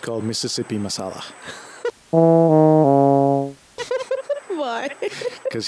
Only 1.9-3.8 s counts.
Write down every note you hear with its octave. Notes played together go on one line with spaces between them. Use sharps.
E3
D#3
C#3